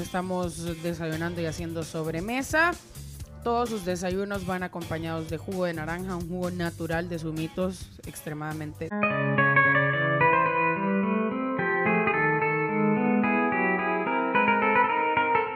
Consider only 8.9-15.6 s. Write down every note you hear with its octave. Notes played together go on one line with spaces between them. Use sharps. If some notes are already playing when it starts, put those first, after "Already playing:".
Already playing: G#3
D#5
C#3 D5
C#3 C#5
C#5
C#3
D5
E3 D5
E3 B4
C5
E3 B4
G3
A3
C4
F3 G4
A3 G#4
G#4
D#3 A4
D#3 A4
G#3
B3
E4 G#4
F#3 G4
E4 G#4
C4 A#4
G#3 B4
A#4
C4 A4
B4
A4
D#4 A#4
C4 A#4
A4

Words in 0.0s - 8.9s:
estamos desayunando y haciendo sobremesa. Todos sus desayunos van acompañados de jugo de naranja, un jugo natural de zumitos extremadamente